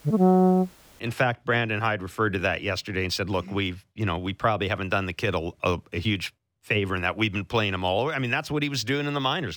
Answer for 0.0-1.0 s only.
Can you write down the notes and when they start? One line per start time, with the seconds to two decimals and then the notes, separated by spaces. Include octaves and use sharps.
0.05 D3
0.11 A3
0.18 F#3